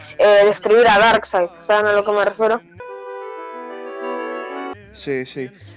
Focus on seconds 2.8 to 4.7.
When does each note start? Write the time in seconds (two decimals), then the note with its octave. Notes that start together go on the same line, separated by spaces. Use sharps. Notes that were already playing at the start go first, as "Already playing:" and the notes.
Already playing: B4
2.88 G4
3.05 G4
3.21 A4
3.37 E4
3.53 B3
3.69 G4 D5
3.85 E4 C#5
4.02 B3 C#5
4.18 A4 C#5
4.31 F#4 E5
4.42 D5
4.50 C#4
4.55 F#5